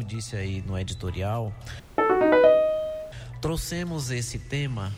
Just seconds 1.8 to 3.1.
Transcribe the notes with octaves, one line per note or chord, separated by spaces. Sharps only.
A4
F#4
D#4
B4
D#5